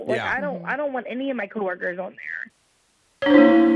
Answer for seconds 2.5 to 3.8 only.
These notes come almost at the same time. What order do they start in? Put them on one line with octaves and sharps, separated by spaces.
C#5 D4 C5 E4 A#3